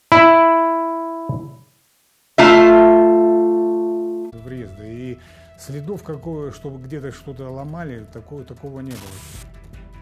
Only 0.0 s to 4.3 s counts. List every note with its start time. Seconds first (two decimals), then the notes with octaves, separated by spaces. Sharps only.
0.12 E4
2.38 A3 F4 E5